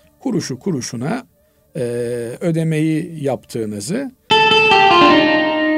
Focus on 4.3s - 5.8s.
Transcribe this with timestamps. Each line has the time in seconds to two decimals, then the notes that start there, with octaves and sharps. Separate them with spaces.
4.31 A4
4.51 A4
4.71 G4
4.91 F4
5.01 D4
5.10 D#4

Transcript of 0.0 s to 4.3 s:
kuruşu kuruşuna e, ödemeyi yaptığınızı